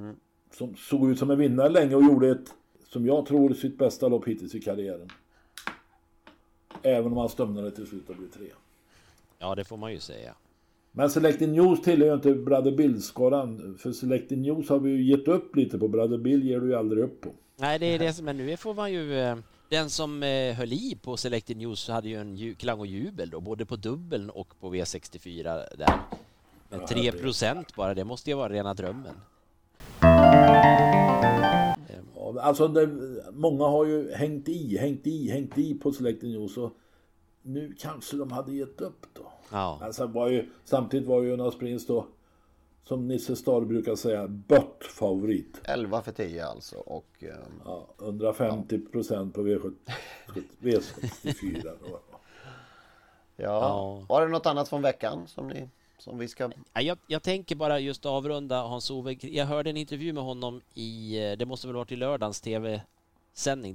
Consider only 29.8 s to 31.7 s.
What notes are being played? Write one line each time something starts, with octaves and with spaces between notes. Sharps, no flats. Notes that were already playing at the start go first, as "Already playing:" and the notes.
E2 E5
D4 F5
D3
G5
A3
A5
D3 A#5
D3
G3
C4
A#2 A5
D4
G5
F3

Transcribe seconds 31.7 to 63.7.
Alltså det, många har ju hängt i, hängt i, hängt i på Selected News. Och nu kanske de hade gett upp då. Ja. Alltså var ju, samtidigt var ju Jonas Prins då, som Nisse Stad brukar säga, bött favorit. 11 för 10 alltså. Och eh, Ja, 150 procent på V7, V64. då. ja. Ja. Var det något annat från veckan som, ni, som vi ska... Ja, Jag, jag tänker bara just avrunda Hans-Ove. Jag hörde en intervju med honom i, eh, det måste väl varit i lördagens tv-sändning,